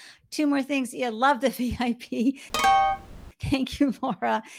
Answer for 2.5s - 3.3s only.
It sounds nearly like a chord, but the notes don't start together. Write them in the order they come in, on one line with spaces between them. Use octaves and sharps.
D#5 C#6 G5